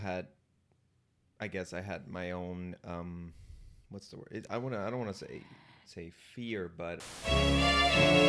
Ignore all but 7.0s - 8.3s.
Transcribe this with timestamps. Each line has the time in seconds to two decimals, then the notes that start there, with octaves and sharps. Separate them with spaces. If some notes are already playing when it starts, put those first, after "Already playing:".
7.25 C#2 C#3 F3 C#5 E5
7.57 D5 F5
7.91 F2 D3 F3 C#5 E5